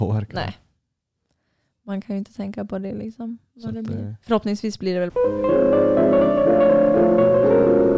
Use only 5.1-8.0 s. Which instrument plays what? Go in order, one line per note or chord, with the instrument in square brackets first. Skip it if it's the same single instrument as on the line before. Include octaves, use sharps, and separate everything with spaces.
[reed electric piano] B4
[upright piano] G#2 [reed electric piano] C5
[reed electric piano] C5
[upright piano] F3 G#3 C4 [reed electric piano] C#5
[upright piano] G#2 [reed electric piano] D5
[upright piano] F3 G#3 C4 [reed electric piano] E5
[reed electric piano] C#5
[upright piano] D3 [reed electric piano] D5
[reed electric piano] C#5
[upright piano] F3 A3 D4 F4
[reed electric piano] C#5
[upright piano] D3 [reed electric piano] C5
[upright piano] F3 A3 D4 F4
[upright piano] B2 [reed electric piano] C#5
[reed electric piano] C5
[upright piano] G#3 C#4 F#4 A4
[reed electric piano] A#4
[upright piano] B2 [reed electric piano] F4